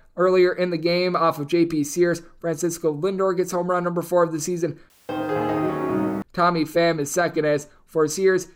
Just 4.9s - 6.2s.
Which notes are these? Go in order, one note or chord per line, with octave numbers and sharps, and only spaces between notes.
D#3 C5
G#4
D#2
D#4
F#3
C#4
C2 D#4